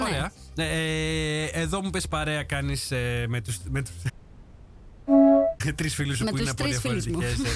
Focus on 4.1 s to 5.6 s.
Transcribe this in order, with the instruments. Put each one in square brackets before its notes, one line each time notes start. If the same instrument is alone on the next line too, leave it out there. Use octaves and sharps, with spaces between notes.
[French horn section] C#4 [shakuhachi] E5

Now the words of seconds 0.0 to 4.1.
Ωραία. Ε, εδώ μου πες παρέα κάνεις ε, με τους, με τους